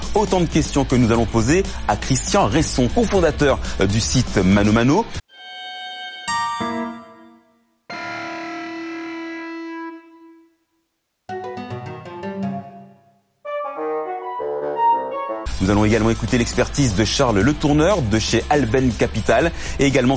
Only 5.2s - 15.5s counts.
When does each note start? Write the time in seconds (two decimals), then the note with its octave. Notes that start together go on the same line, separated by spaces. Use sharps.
5.35 F#5 G6
6.28 A#5 D6
6.61 A#3 E4
7.90 E4 F5
11.29 F#4
11.44 B4
11.57 B3
11.70 B2
11.86 D#3
12.05 F3
12.23 G3
12.43 C#3
13.45 D5
13.64 C#4
13.77 D#3
14.06 F#4
14.21 B5
14.39 D2
14.60 D2
14.76 A#5
14.92 C2
15.11 C#5
15.28 A2